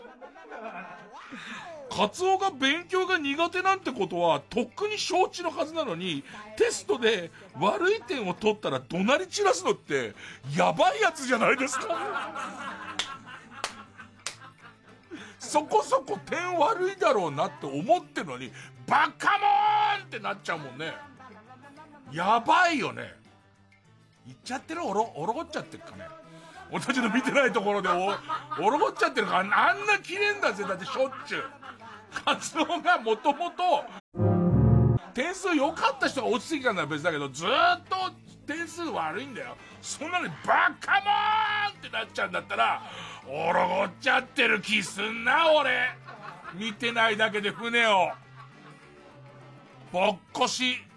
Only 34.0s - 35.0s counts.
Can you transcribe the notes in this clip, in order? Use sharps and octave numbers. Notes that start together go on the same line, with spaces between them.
G#2 F3 G3
D2 A#2 C#3 F3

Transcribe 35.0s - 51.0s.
点数良かった人が落ちてきたのは別だけど、ずっと点数悪いんだよ。そんなにバカモンってなっちゃうんだったら、おろごっちゃってる気すんな、俺。見てないだけで船を。ぼっこし、